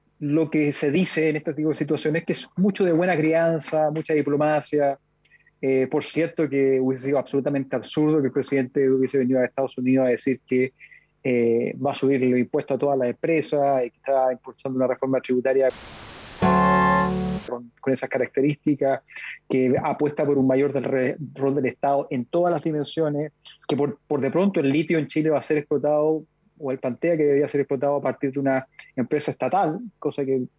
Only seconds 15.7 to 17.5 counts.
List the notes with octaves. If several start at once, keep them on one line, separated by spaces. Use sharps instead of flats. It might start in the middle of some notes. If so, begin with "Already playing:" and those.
D2 F#3 C#4 C#5 A5 C6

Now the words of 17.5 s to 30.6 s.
con, con, esas características, que apuesta por un mayor del rol del Estado en todas las dimensiones, que por, por, de pronto el litio en Chile va a ser explotado, o el plantea que debería ser explotado a partir de una empresa estatal, cosa que